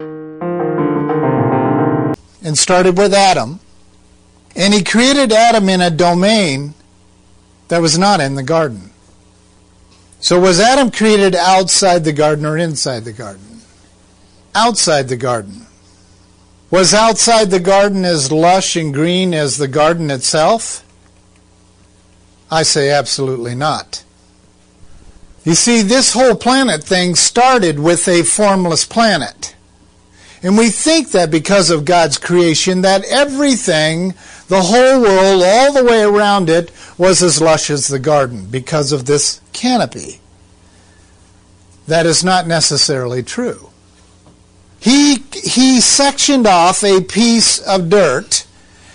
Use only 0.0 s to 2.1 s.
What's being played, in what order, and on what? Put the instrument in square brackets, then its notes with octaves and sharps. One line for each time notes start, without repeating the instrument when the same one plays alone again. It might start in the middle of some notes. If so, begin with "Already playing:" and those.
Already playing: [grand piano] D#3
F3
D#3
D3
D3
D#3
C3
A#2
C3
D3
D#3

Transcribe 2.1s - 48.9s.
and started with Adam. And he created Adam in a domain that was not in the garden. So was Adam created outside the garden or inside the garden? Outside the garden. Was outside the garden as lush and green as the garden itself? I say absolutely not. You see, this whole planet thing started with a formless planet. And we think that because of God's creation, that everything, the whole world, all the way around it, was as lush as the garden because of this canopy. That is not necessarily true. He, he sectioned off a piece of dirt